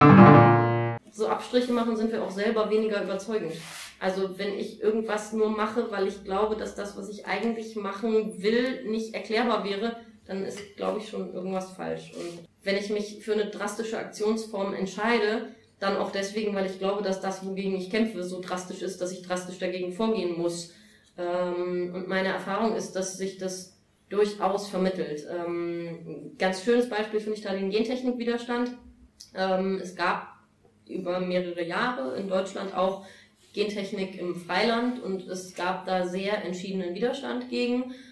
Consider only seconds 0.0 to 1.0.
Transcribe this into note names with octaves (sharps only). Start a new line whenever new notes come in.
D3
G2
A#2
D3
A#2